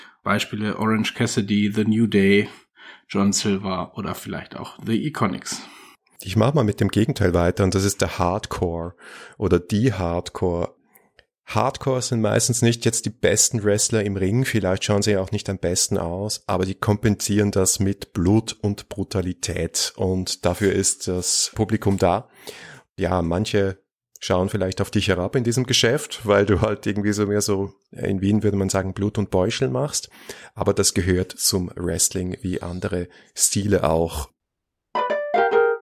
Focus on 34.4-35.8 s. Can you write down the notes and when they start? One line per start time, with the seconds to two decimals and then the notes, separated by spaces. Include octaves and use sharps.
34.95 B4 D5 B5
35.10 D5
35.34 G4 A#4 F5
35.51 G4 G#4 A#4